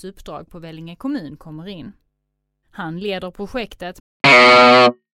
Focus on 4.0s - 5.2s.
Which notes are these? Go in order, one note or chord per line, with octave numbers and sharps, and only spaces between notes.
C#3
B2